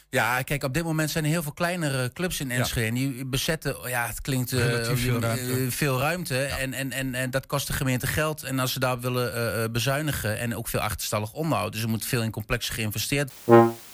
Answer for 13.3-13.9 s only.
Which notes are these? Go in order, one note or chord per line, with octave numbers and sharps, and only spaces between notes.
A#2